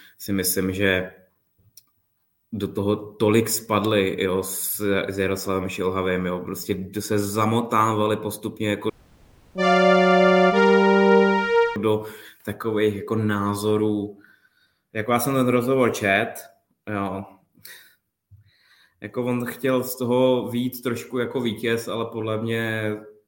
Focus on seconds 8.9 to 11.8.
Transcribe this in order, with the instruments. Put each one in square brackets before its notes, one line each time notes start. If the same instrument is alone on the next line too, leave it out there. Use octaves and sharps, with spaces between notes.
[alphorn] F#3 [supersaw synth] D5 F5
[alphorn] G3 [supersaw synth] A#4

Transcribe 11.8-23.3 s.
do takových jako názorů. Jako já jsem ten rozhovor čet, jo, jako on chtěl z toho víc trošku jako vítěz, ale podle mě